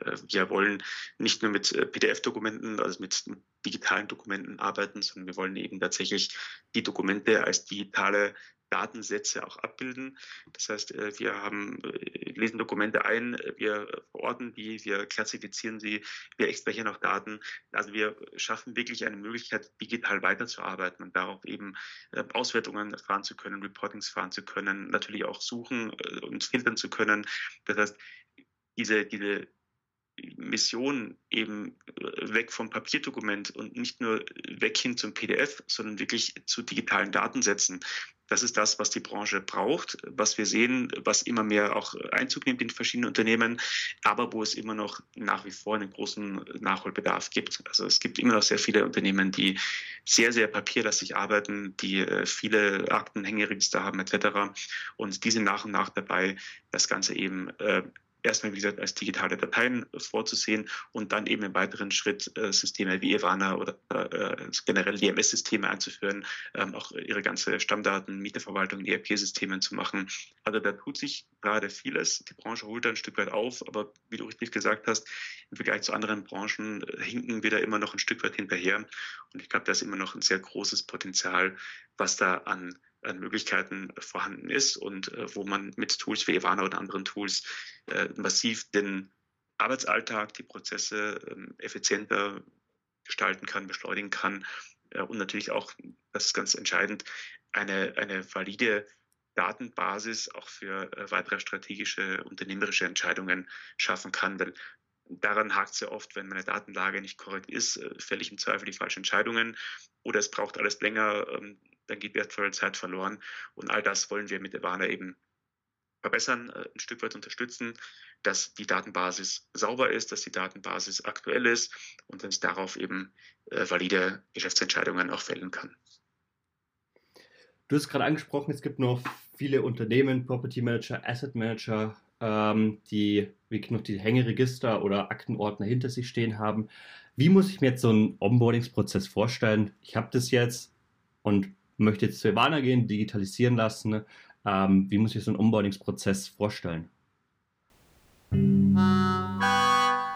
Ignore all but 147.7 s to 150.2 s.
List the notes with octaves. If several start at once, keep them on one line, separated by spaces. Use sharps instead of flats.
G2 C#3 G3
F#3
B3 G5 B5 C#6 G6 G#6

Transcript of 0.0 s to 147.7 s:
Äh, wir wollen nicht nur mit äh, PDF-Dokumenten, also mit digitalen Dokumenten arbeiten, sondern wir wollen eben tatsächlich die Dokumente als digitale Datensätze auch abbilden. Das heißt, äh, wir haben, äh, lesen Dokumente ein, wir verorten die, wir klassifizieren sie, wir extrahieren auch Daten. Also wir schaffen wirklich eine Möglichkeit, digital weiterzuarbeiten und darauf eben äh, Auswertungen fahren zu können, Reportings fahren zu können, natürlich auch suchen und filtern zu können. Das heißt, diese, diese Mission eben weg vom Papierdokument und nicht nur weg hin zum PDF, sondern wirklich zu digitalen Datensätzen Das ist das, was die Branche braucht, was wir sehen, was immer mehr auch Einzug nimmt in verschiedene Unternehmen, aber wo es immer noch nach wie vor einen großen Nachholbedarf gibt. Also es gibt immer noch sehr viele Unternehmen, die sehr, sehr papierlastig arbeiten, die äh, viele Akten, Hängeregister haben etc. Und die sind nach und nach dabei, das Ganze eben äh, erstmal, wie gesagt, als digitale Dateien vorzusehen und dann eben im weiteren Schritt äh, Systeme wie Ivana oder äh, generell DMS-Systeme einzuführen, ähm, auch ihre ganze Stammdaten, Mieterverwaltung, ERP-Systemen zu machen. Also da tut sich gerade vieles. Die Branche holt da ein Stück weit auf, aber wie du richtig gesagt hast, im Vergleich zu anderen Branchen äh, hinken wir da immer noch ein Stück weit hinterher. Und ich glaube, da ist immer noch ein sehr großes Potenzial, was da an an Möglichkeiten vorhanden ist und äh, wo man mit Tools wie Ivana oder anderen Tools äh, massiv den Arbeitsalltag, die Prozesse ähm, effizienter gestalten kann, beschleunigen kann äh, und natürlich auch, das ist ganz entscheidend, eine, eine valide Datenbasis auch für äh, weitere strategische unternehmerische Entscheidungen schaffen kann, weil daran hakt es ja oft, wenn meine Datenlage nicht korrekt ist, äh, fälle ich im Zweifel die falschen Entscheidungen oder es braucht alles länger, ähm, dann geht wertvolle Zeit verloren. Und all das wollen wir mit Ivana eben verbessern, äh, ein Stück weit unterstützen, dass die Datenbasis sauber ist, dass die Datenbasis aktuell ist und dass ich darauf eben äh, valide Geschäftsentscheidungen auch fällen kann. Du hast gerade angesprochen, es gibt noch viele Unternehmen, Property Manager, Asset Manager, ähm, die wirklich noch die Hängeregister oder Aktenordner hinter sich stehen haben. Wie muss ich mir jetzt so einen Onboardingsprozess vorstellen? Ich habe das jetzt und möchte jetzt zu Ivana gehen, digitalisieren lassen. Ähm, wie muss ich so einen Onboardingsprozess vorstellen?